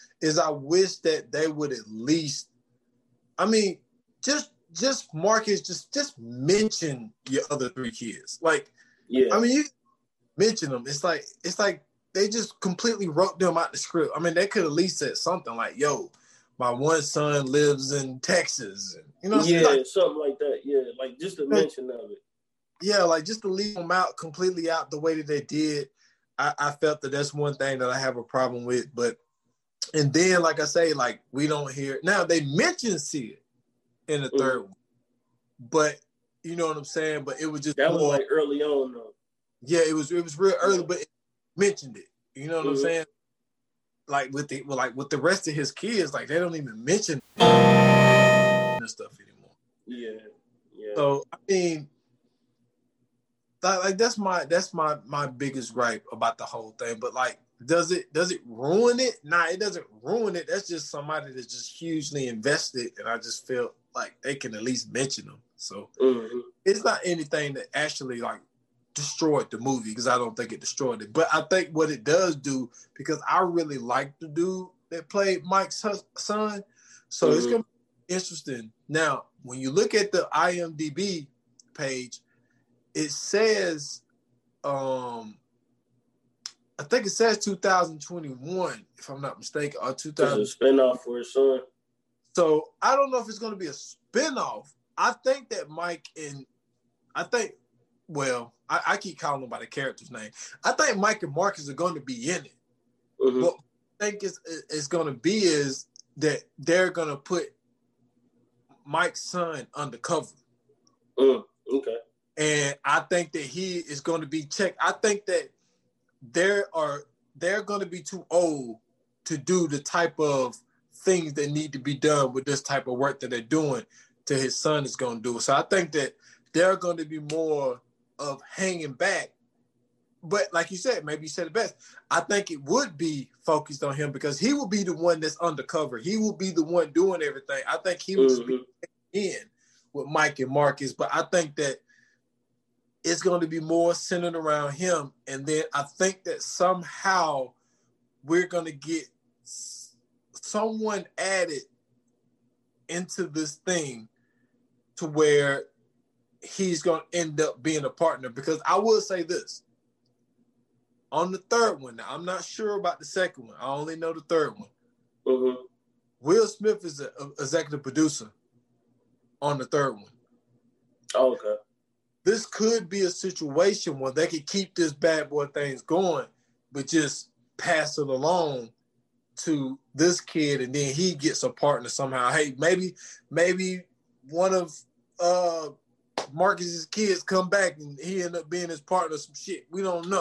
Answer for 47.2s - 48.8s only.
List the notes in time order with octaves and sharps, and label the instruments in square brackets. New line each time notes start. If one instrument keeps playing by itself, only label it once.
[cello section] C3 G3 [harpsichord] E3 F3 A#3 [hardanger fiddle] D#5 A5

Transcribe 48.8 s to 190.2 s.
this stuff anymore. Yeah, yeah. So I mean, like that's my that's my my biggest gripe about the whole thing. But like, does it does it ruin it? Nah, it doesn't ruin it. That's just somebody that's just hugely invested, and I just feel like they can at least mention them. So mm-hmm. it's not anything that actually like destroyed the movie because I don't think it destroyed it. But I think what it does do because I really like the dude that played Mike's son, so mm-hmm. it's gonna be interesting. Now, when you look at the IMDb page, it says um I think it says 2021, if I'm not mistaken, or 2000. It's a spinoff for his son. So I don't know if it's going to be a spinoff. I think that Mike and I think, well, I, I, keep calling them by the character's name. I think Mike and Marcus are going to be in it. Mm-hmm. What I think it's, it's going to be is that they're going to put Mike's son undercover. Mm, okay. And I think that he is going to be checked. I think that there are they're going to be too old to do the type of things that need to be done with this type of work that they're doing to his son is going to do it. So I think that they're going to be more of hanging back. But like you said, maybe you said it best. I think it would be focused on him because he will be the one that's undercover. He will be the one doing everything. I think he was mm-hmm. in with Mike and Marcus, but I think that it's going to be more centered around him. And then I think that somehow we're going to get someone added into this thing to where he's going to end up being a partner. Because I will say this on the third one, now I'm not sure about the second one, I only know the third one. Mm-hmm. Will Smith is an executive producer on the third one. Oh, okay. This could be a situation where they could keep this bad boy things going, but just pass it along to this kid, and then he gets a partner somehow. Hey, maybe maybe one of uh Marcus's kids come back and he end up being his partner. Some shit we don't know.